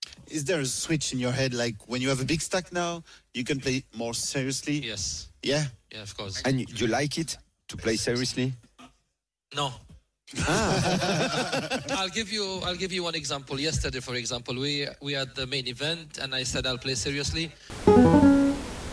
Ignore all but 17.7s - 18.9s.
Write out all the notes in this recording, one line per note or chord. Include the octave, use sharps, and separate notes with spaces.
G#4
B3
E3
D4
C#4